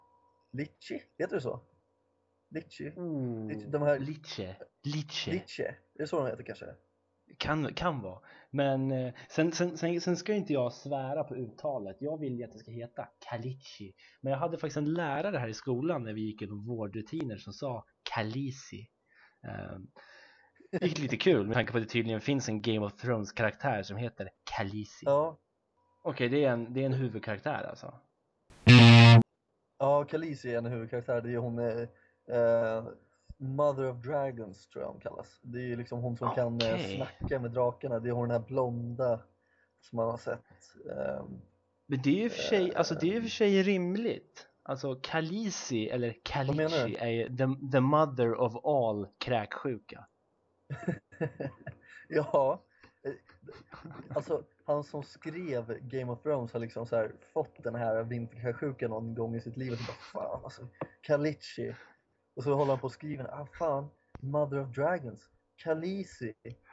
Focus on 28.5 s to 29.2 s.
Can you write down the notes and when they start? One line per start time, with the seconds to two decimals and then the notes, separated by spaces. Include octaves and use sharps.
28.68 B2
28.78 A#2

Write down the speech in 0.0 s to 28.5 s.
Litchi? Heter det så? Litchi? Oh, de här- Liche. Liche. Litchi? Är det så de heter kanske? Kan, kan vara. Men eh, sen, sen, sen, sen ska inte jag svära på uttalet. Jag vill ju att det ska heta Kalichi. Men jag hade faktiskt en lärare här i skolan när vi gick igenom vårdrutiner som sa Kalisi. Vilket är lite kul med tanke på att det tydligen finns en Game of Thrones karaktär som heter Kalisi. Ja, Okej, det, är en, det är en huvudkaraktär alltså.